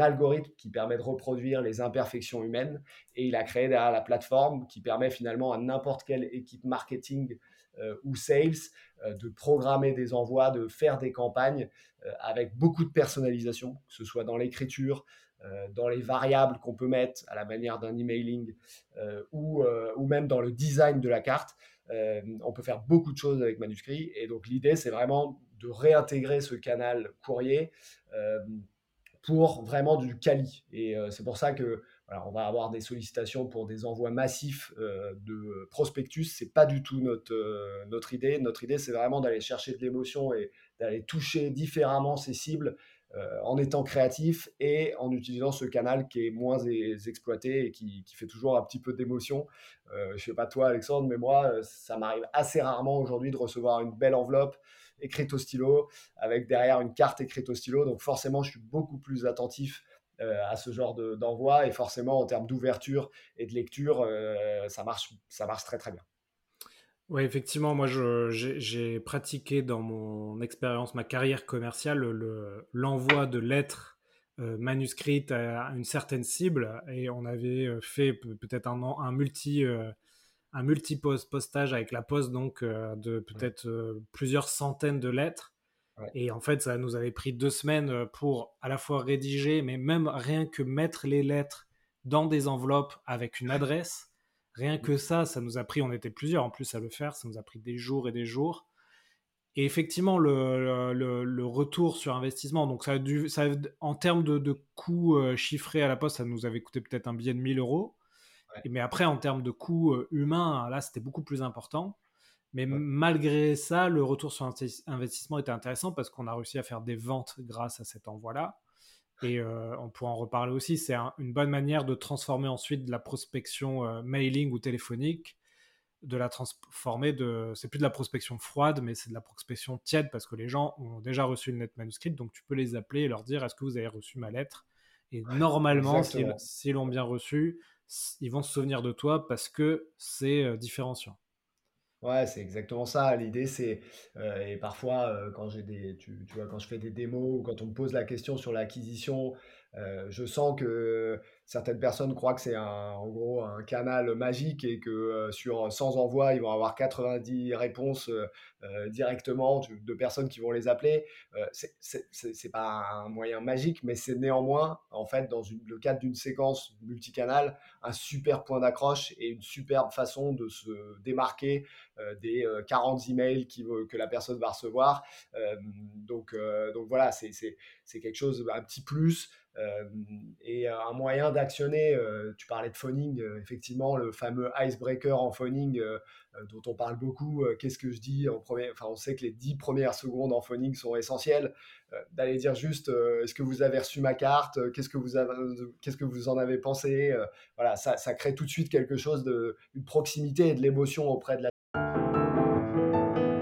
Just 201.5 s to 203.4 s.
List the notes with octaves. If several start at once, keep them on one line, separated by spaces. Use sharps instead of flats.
D2 F6
C3 E3 A3 C4
D2 E6
C3 E3 A3 C4
A2
E3 B3
A2 A5
E3 B3